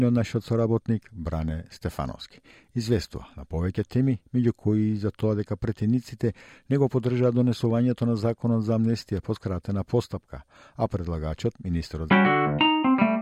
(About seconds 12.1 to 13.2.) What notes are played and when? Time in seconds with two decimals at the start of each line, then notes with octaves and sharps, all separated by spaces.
12.11 G3 C#4 F#4 G4
12.25 D3 F#4
12.46 D2
12.61 D#4 A#5
12.84 C4
12.98 G3 A3